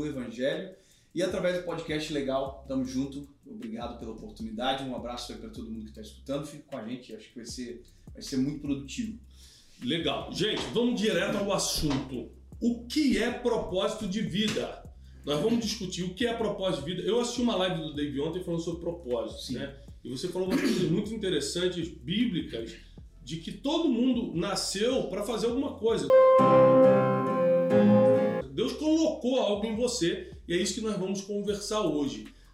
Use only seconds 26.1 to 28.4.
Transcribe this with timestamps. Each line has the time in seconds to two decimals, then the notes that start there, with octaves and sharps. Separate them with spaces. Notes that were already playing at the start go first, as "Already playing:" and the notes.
Already playing: C5
26.38 C3 E3 G3 C4
26.83 C3 G3 C#4
27.26 F3 C4
27.70 A#2 F3 G#3 C4
28.14 F3 A#3 C#4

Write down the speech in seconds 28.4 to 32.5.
Deus colocou algo em você e é isso que nós vamos conversar hoje.